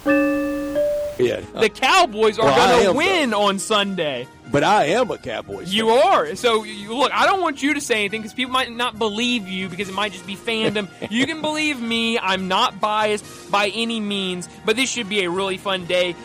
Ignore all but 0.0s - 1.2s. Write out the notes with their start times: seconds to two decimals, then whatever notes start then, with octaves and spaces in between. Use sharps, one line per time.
0.06 D4 C#5 D6 A6 E7
0.75 D5